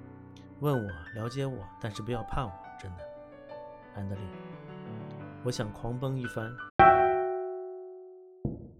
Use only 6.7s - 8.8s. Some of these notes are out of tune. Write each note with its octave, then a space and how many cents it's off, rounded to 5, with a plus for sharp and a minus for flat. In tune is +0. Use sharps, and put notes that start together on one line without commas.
F#4 +0 E5 +0 G5 +0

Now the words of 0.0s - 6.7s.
问我，了解我，但是不要判我，真的。安德烈，我想狂奔一番，